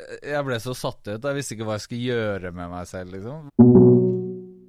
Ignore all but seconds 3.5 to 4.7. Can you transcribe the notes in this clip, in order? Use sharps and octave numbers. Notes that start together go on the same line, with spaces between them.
B2
F#3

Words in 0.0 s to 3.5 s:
jeg ble så satt ut. Jeg visste ikke hva jeg skulle gjøre med meg selv, liksom.